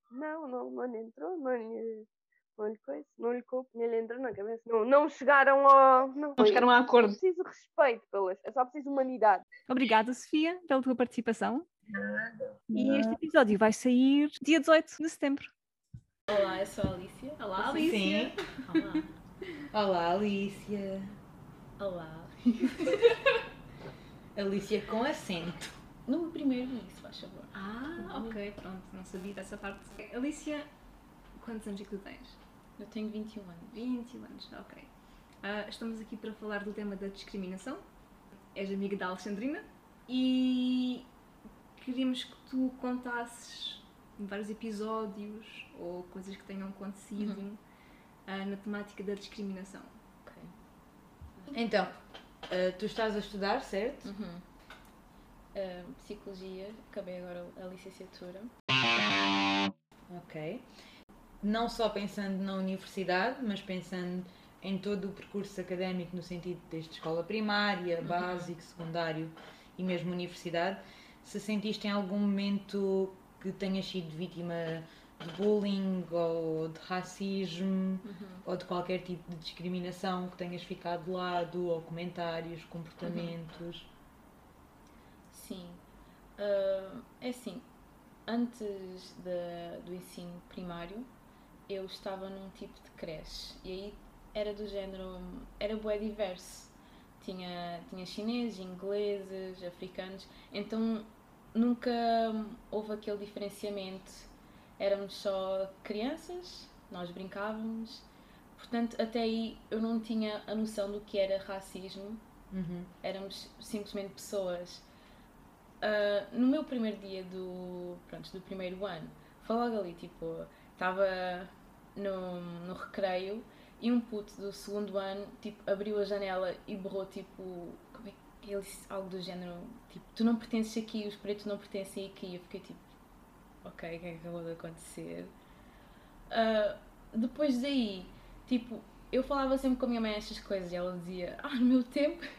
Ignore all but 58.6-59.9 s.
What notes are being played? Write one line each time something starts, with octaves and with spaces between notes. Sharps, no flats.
C3
A#2
G#2
G2